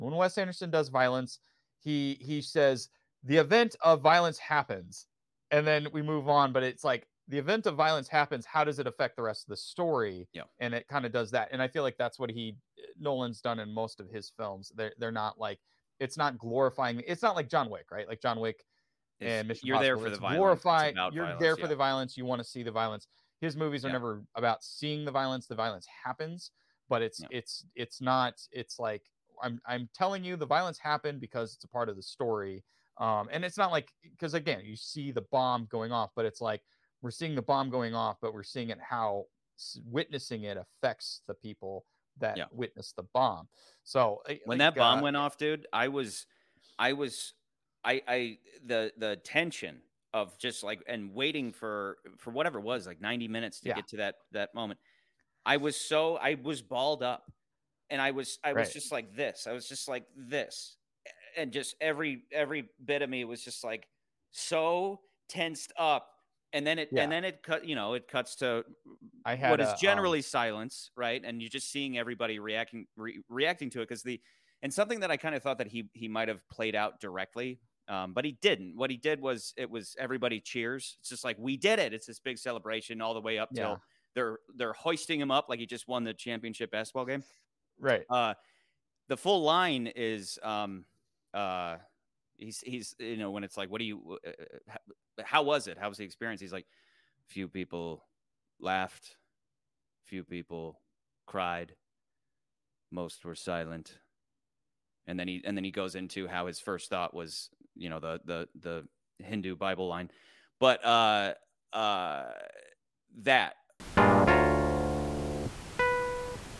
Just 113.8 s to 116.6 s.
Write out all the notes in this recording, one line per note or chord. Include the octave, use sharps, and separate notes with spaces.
G2 A#2 G#3 D4 F4
D2 F4 C#5 A5 A#5
B4